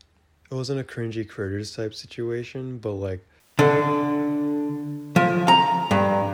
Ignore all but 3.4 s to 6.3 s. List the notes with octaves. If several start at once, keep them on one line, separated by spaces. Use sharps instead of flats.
D3
F3
A#5
G2